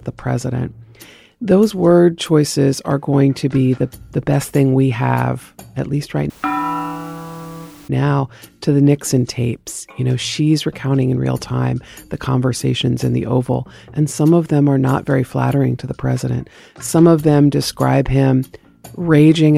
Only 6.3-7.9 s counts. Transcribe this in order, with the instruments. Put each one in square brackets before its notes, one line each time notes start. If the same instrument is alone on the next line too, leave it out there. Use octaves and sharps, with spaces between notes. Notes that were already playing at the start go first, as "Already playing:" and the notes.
[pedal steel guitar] E3 B5 E6 [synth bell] D4